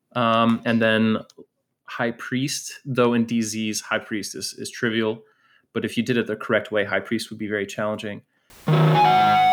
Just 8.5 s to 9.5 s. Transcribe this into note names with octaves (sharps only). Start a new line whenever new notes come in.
D#3 F#3
G#5
G#2 F#5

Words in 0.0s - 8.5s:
Um, and then High Priest, though in DZ's High Priest is, is trivial, but if you did it the correct way, High Priest would be very challenging.